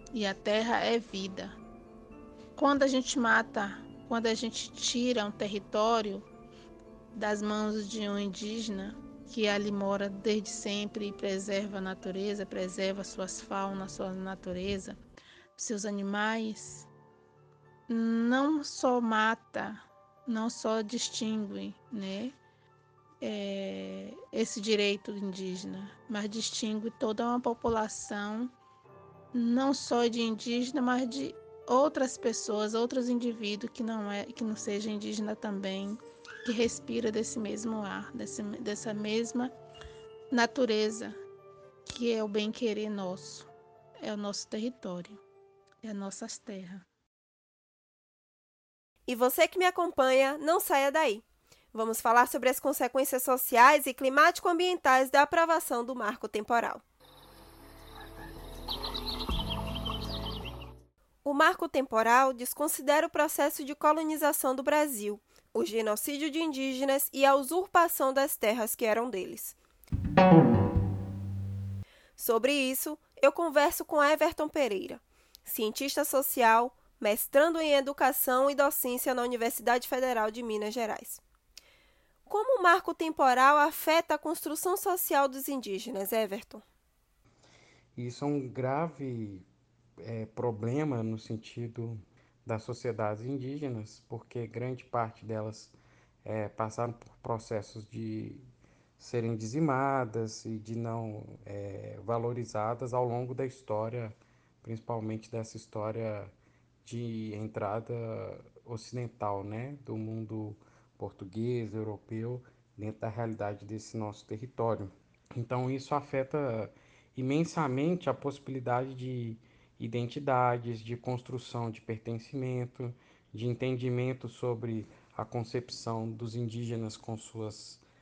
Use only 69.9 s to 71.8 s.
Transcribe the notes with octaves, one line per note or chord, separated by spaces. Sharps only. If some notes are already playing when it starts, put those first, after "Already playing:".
F#2
D3
F#3
E3
A#2
G2
F#2
G2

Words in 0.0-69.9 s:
e a terra é vida. Quando a gente mata, quando a gente tira um território das mãos de um indígena que ali mora desde sempre e preserva a natureza, preserva suas faunas, sua natureza, seus animais, não só mata não só distingue né, é, esse direito indígena, mas distingue toda uma população, não só de indígena, mas de outras pessoas, outros indivíduos que não é, que não seja indígena também, que respira desse mesmo ar, desse, dessa mesma natureza, que é o bem querer nosso, é o nosso território, é as nossas terras. E você que me acompanha, não saia daí. Vamos falar sobre as consequências sociais e climático-ambientais da aprovação do marco temporal. O marco temporal desconsidera o processo de colonização do Brasil, o genocídio de indígenas e a usurpação das terras que eram deles.